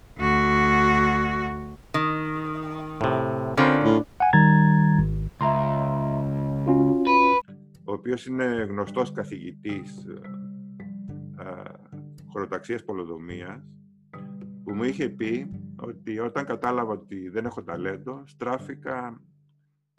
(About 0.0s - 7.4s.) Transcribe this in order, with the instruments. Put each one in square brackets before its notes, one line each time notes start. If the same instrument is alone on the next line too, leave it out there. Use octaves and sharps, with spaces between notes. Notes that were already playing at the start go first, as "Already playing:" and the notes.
[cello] D2 F#4
[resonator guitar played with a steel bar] D#3
[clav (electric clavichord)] A2 C3
[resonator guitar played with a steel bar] D3 [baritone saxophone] C4 [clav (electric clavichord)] C#4 F4 A#4
[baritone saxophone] A2
[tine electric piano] F#5 G#5
D#3 G3 A#5 G#6 A6
G#1
[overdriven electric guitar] C#2 [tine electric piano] E5 A#5 C6
[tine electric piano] C#4 F4 F#4
[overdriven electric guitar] B4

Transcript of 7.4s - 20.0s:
ο οποίος είναι γνωστός καθηγητής ε, ε, χωροταξίας πολοδομίας, που μου είχε πει ότι όταν κατάλαβα ότι δεν έχω ταλέντο, στράφηκα